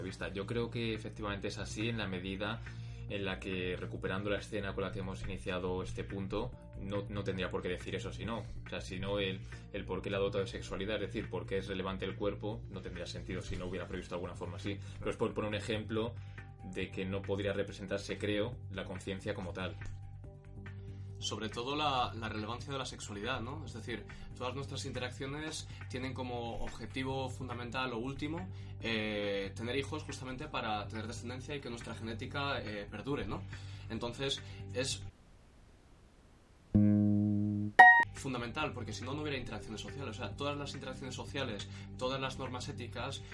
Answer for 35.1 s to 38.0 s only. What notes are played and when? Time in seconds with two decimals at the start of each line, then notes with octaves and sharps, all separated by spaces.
36.75 G#2
37.79 F#5 A#5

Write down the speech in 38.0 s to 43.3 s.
fundamental porque si no no hubiera interacciones sociales. O sea, todas las interacciones sociales, todas las normas éticas